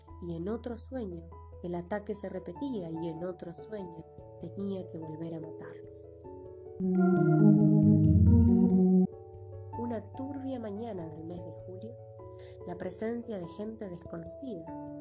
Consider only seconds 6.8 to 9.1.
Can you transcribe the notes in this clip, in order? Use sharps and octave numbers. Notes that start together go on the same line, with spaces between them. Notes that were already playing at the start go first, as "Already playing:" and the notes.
Already playing: F#3
F4
D#3
G#3
D#3
G#2
F2
A#3
F#3
F#3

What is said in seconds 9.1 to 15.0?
Una turbia mañana del mes de julio, la presencia de gente desconocida,